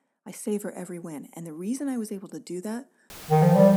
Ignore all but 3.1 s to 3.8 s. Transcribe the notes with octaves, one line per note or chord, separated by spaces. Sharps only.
D#3
F3
G3